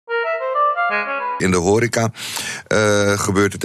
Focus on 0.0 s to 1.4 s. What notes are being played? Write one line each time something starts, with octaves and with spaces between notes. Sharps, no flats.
A#4
E5
C5
D5
F5
G#3
C#4
B4